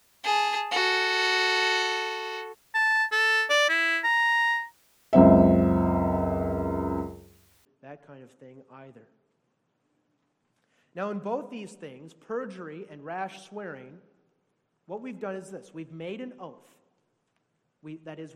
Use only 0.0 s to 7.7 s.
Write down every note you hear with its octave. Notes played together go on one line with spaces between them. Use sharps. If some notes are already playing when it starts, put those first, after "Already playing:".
G#4 A5
F#4 A4
A5
A4
D5
E4
A#5
C#2 F#2 C4 E5